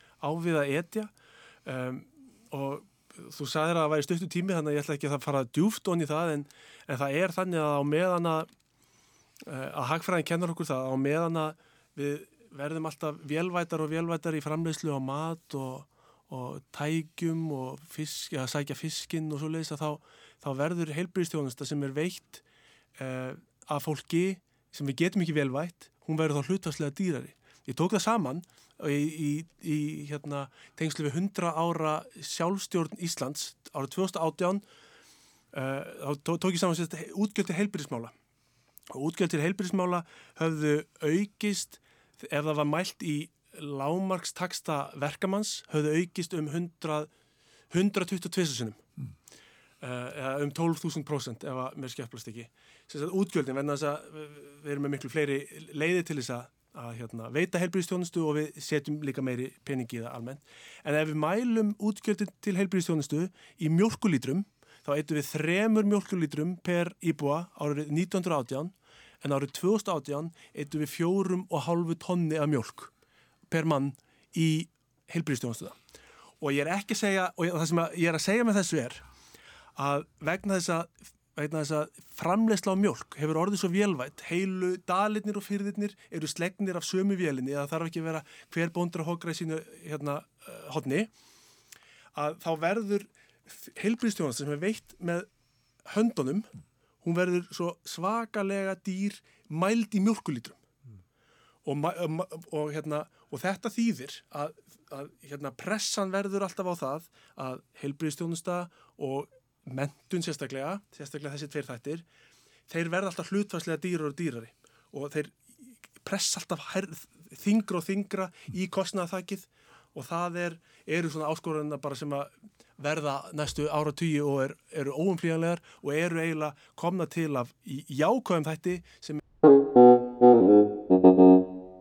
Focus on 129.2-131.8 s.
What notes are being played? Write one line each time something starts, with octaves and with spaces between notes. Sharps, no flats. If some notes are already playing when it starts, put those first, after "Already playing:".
D#3
C#3
B2
B2
A#2
F#2
G#2
F#2
F#2
F#2